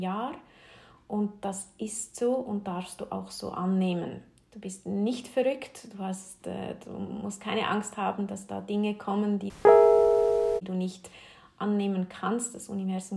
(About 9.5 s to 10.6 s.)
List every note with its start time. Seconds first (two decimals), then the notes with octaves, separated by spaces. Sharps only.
9.65 G#4 A#4 E5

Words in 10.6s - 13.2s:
du nicht annehmen kannst. Das Universum